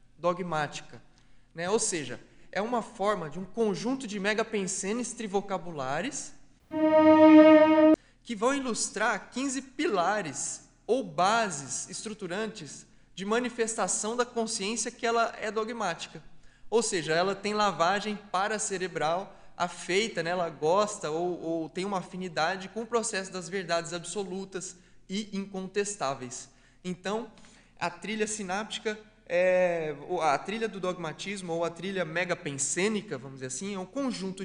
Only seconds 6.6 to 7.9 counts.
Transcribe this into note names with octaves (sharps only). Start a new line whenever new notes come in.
D#4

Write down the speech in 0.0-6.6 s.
dogmática. Né? Ou seja, é uma forma de um conjunto de megapensenes trivocabulares